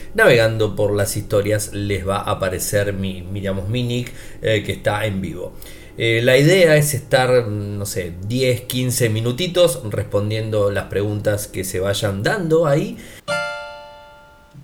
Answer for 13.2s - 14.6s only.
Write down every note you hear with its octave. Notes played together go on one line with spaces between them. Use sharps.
D5 F5 A5